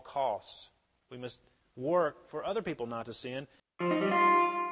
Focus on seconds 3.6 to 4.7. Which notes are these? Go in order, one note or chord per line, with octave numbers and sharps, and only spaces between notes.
F3
D#4
G3
F4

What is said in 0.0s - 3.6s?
costs. We must work for other people not to sin,